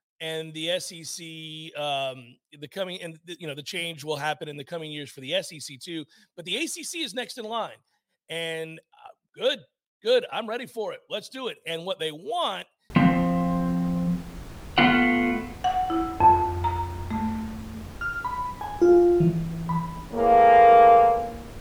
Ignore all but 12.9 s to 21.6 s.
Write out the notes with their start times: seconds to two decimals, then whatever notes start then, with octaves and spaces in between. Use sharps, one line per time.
12.96 F3 C4
14.78 A3 B3 F4 F#5
15.64 F#5
15.90 E4
16.20 F2
16.64 A#5
17.11 A3
18.01 F6
18.25 B5
18.61 G#5
18.82 F4
19.20 E3
19.69 B5
20.12 A2 E3 G#3 A#3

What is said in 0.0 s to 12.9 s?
And the SEC, um, the coming and the, you know the change will happen in the coming years for the SEC too. But the ACC is next in line, and uh, good, good. I'm ready for it. Let's do it. And what they want